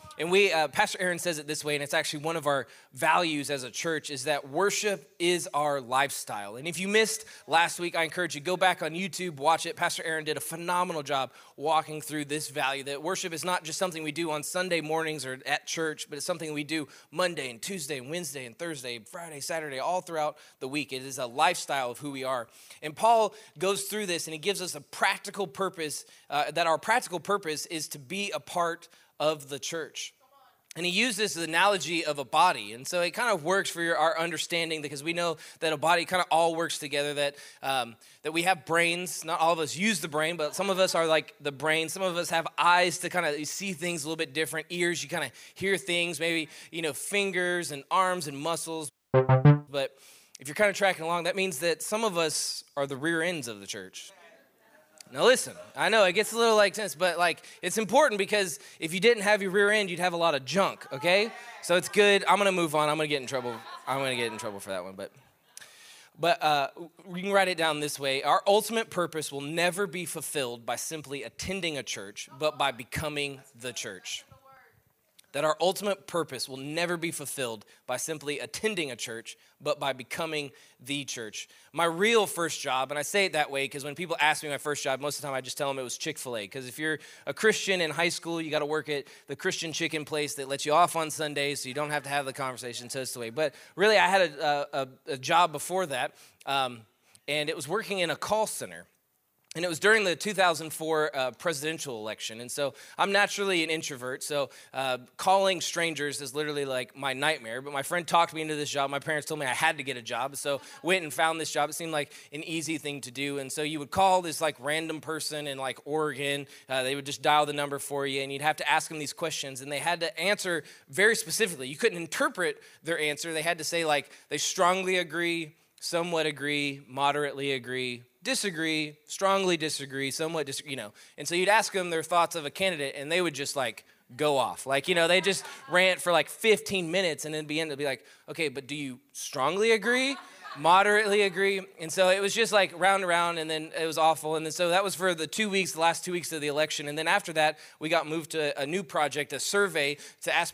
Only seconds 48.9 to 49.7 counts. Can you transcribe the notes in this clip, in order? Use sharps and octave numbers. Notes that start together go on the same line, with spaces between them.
C3
C3
D3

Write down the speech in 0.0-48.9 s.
And we, uh, Pastor Aaron says it this way, and it's actually one of our values as a church is that worship is our lifestyle. And if you missed last week, I encourage you go back on YouTube, watch it. Pastor Aaron did a phenomenal job walking through this value that worship is not just something we do on Sunday mornings or at church, but it's something we do Monday and Tuesday and Wednesday and Thursday, Friday, Saturday, all throughout the week. It is a lifestyle of who we are. And Paul goes through this and he gives us a practical purpose uh, that our practical purpose is to be a part of the church. And he used this as analogy of a body. And so it kind of works for your, our understanding because we know that a body kind of all works together, that, um, that we have brains. Not all of us use the brain, but some of us are like the brain. Some of us have eyes to kind of see things a little bit different, ears, you kind of hear things, maybe, you know, fingers and arms and muscles.